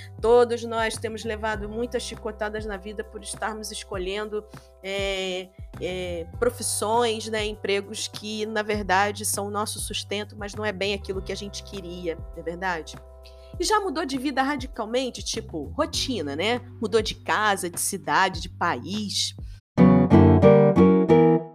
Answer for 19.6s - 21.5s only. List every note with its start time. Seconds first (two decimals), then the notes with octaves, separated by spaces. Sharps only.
19.77 E2 C#3 F#3 B3
20.10 F#2 D3 A#3 E4 G4
20.42 D3 G3 A#3 D4 A#4
20.76 F#3 C#4 E4 G4 A#4
21.09 E3 B3 E4 A#4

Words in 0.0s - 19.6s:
Todos nós temos levado muitas chicotadas na vida por estarmos escolhendo é, é, profissões, né, empregos que, na verdade, são o nosso sustento, mas não é bem aquilo que a gente queria, é verdade? E já mudou de vida radicalmente, tipo, rotina, né? Mudou de casa, de cidade, de país,